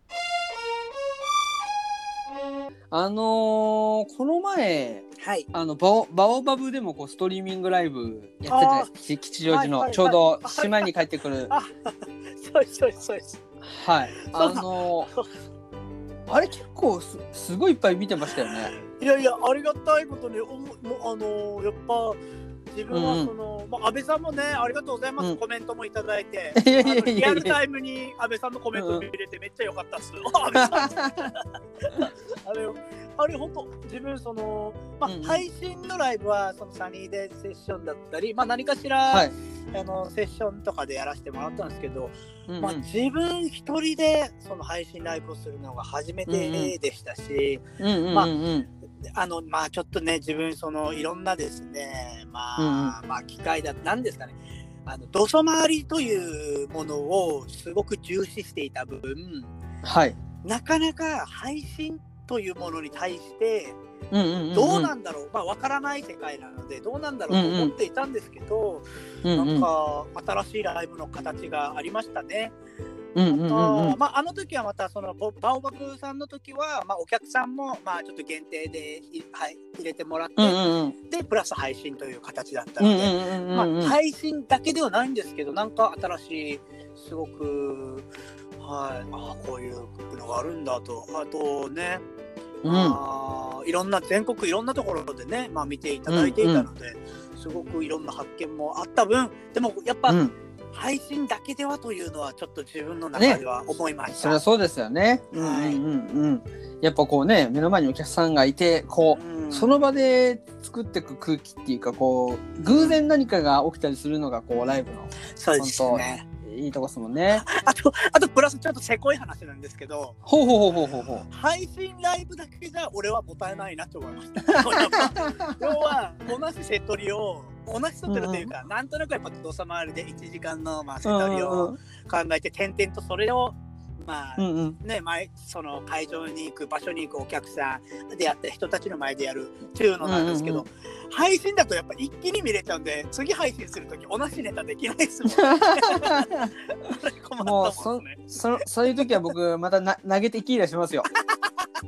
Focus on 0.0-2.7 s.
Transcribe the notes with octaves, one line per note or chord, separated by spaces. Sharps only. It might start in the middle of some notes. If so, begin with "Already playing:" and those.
F5
A#4
C#5
D6
G#5
C#4